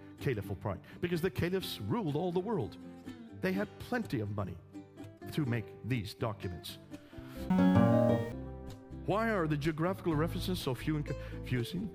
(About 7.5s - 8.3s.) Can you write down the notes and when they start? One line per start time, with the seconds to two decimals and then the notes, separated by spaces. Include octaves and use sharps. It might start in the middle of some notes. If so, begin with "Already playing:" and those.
Already playing: F#3
7.58 C#4
7.75 A#2
7.92 D#4
8.09 A#4